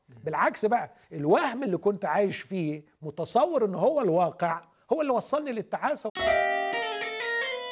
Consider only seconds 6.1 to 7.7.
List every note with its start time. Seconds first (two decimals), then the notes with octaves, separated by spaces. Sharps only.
6.17 F#4 E5
6.26 G4 D#5 F5
6.74 A#4
6.82 A4
6.92 G#4
7.01 A4
7.20 A#4
7.41 C5
7.51 B4